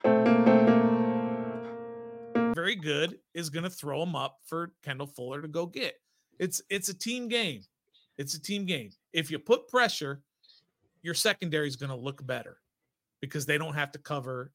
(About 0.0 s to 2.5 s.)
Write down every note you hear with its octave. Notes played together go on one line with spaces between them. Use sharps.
A3 C4
A#3
A3 C4
A#3
A#3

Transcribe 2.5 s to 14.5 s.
very good, is going to throw him up for Kendall Fuller to go get. It's it's a team game. It's a team game. If you put pressure, your secondary is going to look better because they don't have to cover